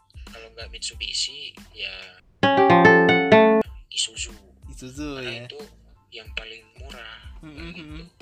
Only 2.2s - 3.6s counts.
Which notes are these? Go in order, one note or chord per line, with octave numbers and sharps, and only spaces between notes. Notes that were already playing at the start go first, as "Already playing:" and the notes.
C#4
G4
F3
A4
F#5
A3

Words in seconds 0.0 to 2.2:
kalau nggak Mitsubishi ya